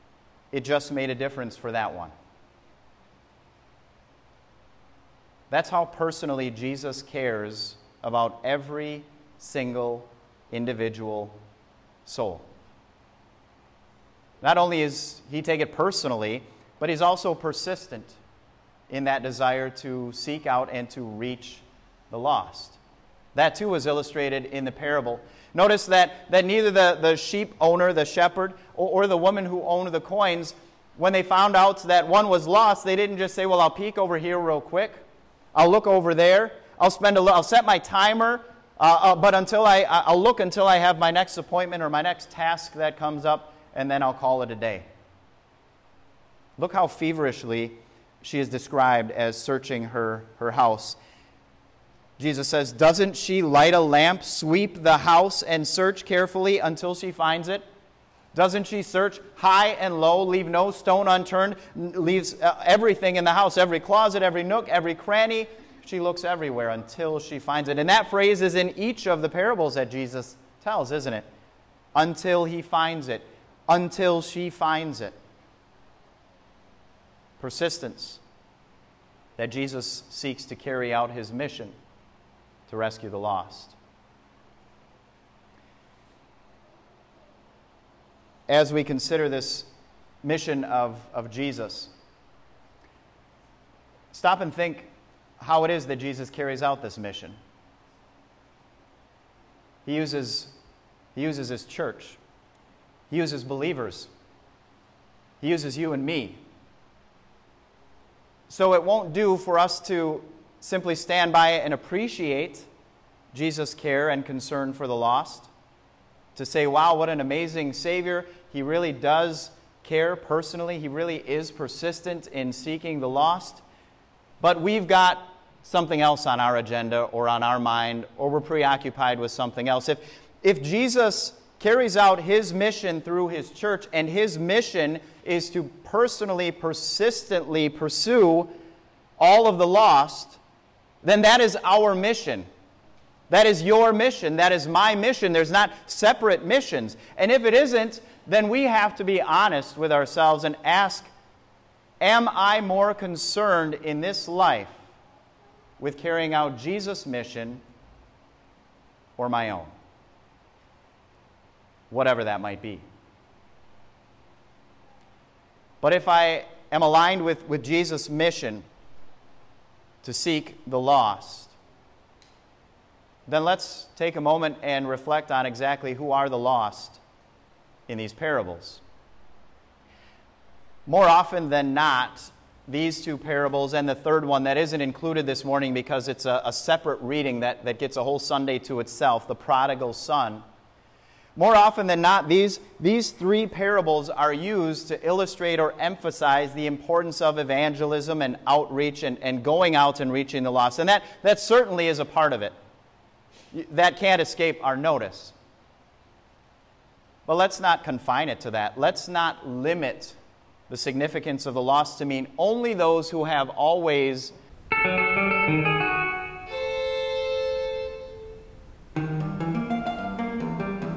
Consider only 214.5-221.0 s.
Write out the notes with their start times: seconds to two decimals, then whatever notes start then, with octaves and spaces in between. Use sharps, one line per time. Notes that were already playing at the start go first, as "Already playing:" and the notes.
214.72 A4
214.85 F#3
214.98 A4
215.17 G3
215.31 A4
215.48 D#3
215.65 G#4
215.80 F#4
216.47 A4 C5
218.96 D#3
219.20 G2
219.40 E3
219.55 A#3
219.70 F5
219.87 F5
219.98 G2
220.19 A#3
220.40 E2
220.60 G3
220.82 E2